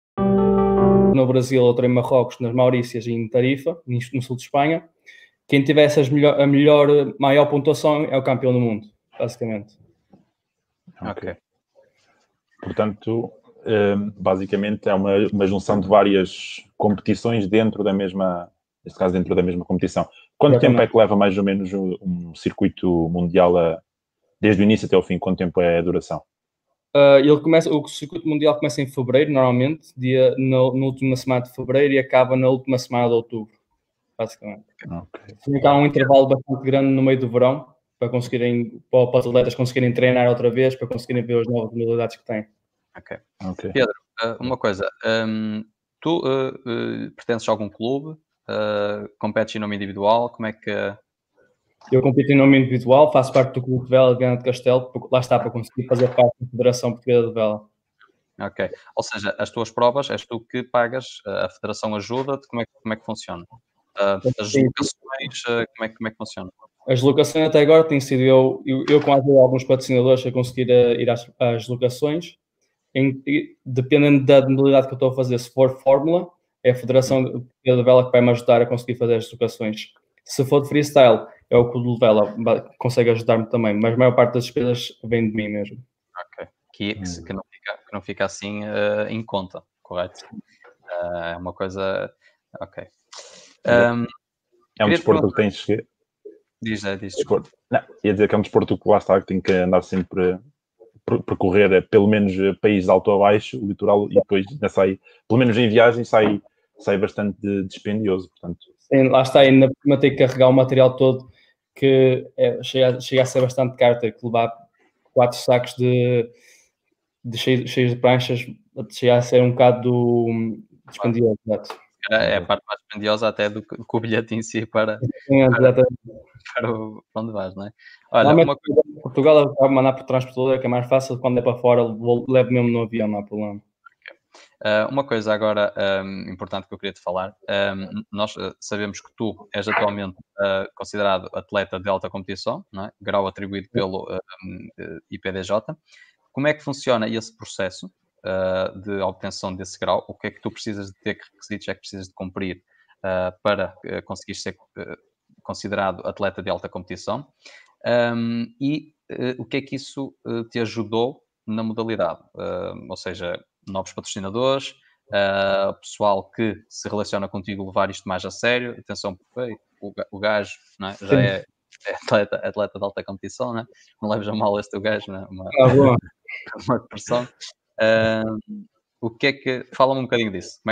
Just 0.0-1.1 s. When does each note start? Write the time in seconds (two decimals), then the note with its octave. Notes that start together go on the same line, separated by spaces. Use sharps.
0.18 C2 B2 G3 G4
0.38 A4
0.58 G4
0.77 C2 B2 G3 F#4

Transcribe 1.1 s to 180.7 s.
no Brasil, outra em Marrocos, nas Maurícias e em Tarifa, no sul de Espanha, quem tiver essas melhor, a melhor, maior pontuação é o campeão do mundo, basicamente. Ok. Portanto, hum, basicamente é uma, uma junção de várias competições dentro da mesma, neste caso dentro da mesma competição. Quanto tempo é que leva mais ou menos um circuito mundial a, desde o início até o fim, quanto tempo é a duração? Uh, ele começa, o circuito mundial começa em fevereiro, normalmente, dia, no, na última semana de fevereiro e acaba na última semana de outubro, basicamente. Okay. há um intervalo bastante grande no meio do verão para conseguirem, para, os atletas conseguirem treinar outra vez, para conseguirem ver as novas modalidades que têm. Ok. okay. Pedro, uh, uma coisa, um, tu uh, pertences a algum clube? competes em nome individual? Como é que eu compito em nome individual, faço parte do Clube de Vela de Grande Castelo, lá está para conseguir fazer parte da Federação Portuguesa de Vela. Ok. Ou seja, as tuas provas és tu que pagas, a Federação ajuda-te, como é, como é que funciona? Uh, as locações, uh, como, é, como é que funciona? As locações até agora tem sido eu, eu, eu com ajuda de alguns patrocinadores a conseguir ir às, às locações. Em, dependendo da modalidade que eu estou a fazer, se for fórmula, é a Federação de Vela que vai me ajudar a conseguir fazer as educações. Se for de freestyle, é o Clube de Vela, consegue ajudar-me também, mas a maior parte das despesas vem de mim mesmo. Ok. Que, que, hum. que não, fica, que não fica assim uh, em conta, correto? Uh, é uma coisa. Ok. Um, é um desporto que tens que. Diz, é, diz. Desporto. Não, ia dizer que é um desporto que lá está, que tem que andar sempre percorrer eh, pelo menos países alto a baixo, o litoral, e depois sai, pelo menos em viagem, sai, sai bastante dispendioso. Portanto. Sim, lá está, ainda ter que carregar o material todo que é, chega, chega a ser bastante caro, ter que levar quatro sacos de, de cheios, cheios de pranchas, chega a ser um bocado dispendioso. É, é a parte mais dispendiosa até do que, o bilhete em si para, Sim, para, para, o, para onde vais, não é? Olha, uma coisa... Portugal vai mandar por transportador, que é mais fácil, quando é para fora, levo mesmo no avião, não há problema. Uh, uma coisa agora um, importante que eu queria te falar, um, nós uh, sabemos que tu és atualmente uh, considerado atleta de alta competição, é? grau atribuído pelo IPDJ. Como é que funciona esse processo de obtenção desse grau? O que é que tu precisas de ter, que requisitos é que precisas de cumprir para conseguir ser considerado atleta de alta competição? Um, e o que é que isso te ajudou na modalidade? ou seja, novos patrocinadores, uh, pessoal que se relaciona contigo levar isto mais a sério. Atenção, o, o gajo é? já é, é, atleta, atleta de alta competição, né? não leves a mal este gajo, né? uma, ah, uma pressão. Uh, o que é que. Fala-me um bocadinho disso, como